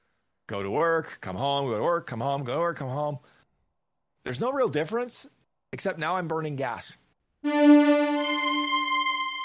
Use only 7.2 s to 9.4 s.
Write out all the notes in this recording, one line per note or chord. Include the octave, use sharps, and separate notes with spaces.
D4
C6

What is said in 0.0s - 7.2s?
go to work, come home, go to work, come home, go to work, come home. There's no real difference, except now I'm burning gas.